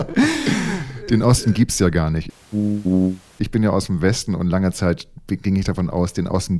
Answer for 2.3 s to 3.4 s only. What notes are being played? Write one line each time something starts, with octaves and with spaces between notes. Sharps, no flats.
G#2
F#2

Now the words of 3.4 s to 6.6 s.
Ich bin ja aus dem Westen und lange Zeit ging ich davon aus, den Osten